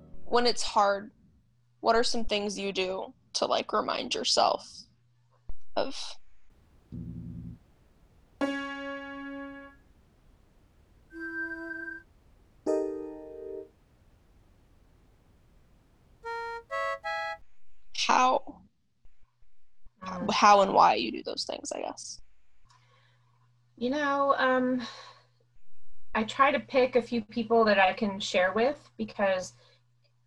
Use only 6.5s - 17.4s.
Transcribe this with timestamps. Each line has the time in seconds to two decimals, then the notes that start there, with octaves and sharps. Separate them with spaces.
6.92 A#1 E2
8.41 C#4
11.12 E4 G6
12.66 D#4 G4 A4 A#4 D#5
16.25 A#4
16.71 C#5 E5
17.05 E5 G#5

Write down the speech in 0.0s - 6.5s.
when it's hard what are some things you do to like remind yourself of